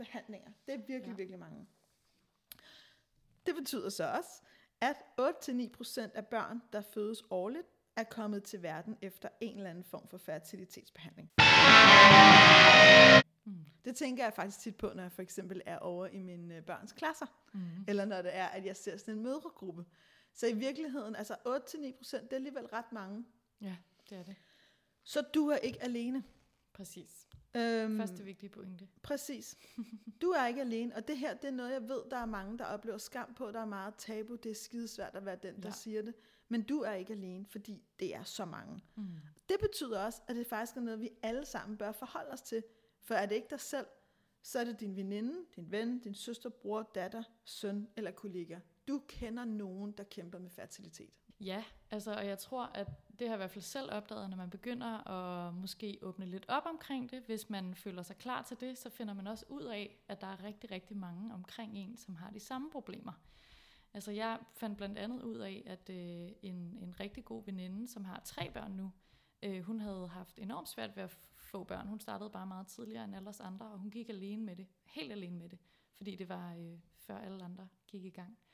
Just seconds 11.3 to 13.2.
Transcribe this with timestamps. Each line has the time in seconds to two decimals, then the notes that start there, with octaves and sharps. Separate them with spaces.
11.39 D#2 A5
11.64 A3 C#4
11.86 G3 G#3
12.11 D#3 G4
12.31 F#3 D#5
12.67 C2 D#5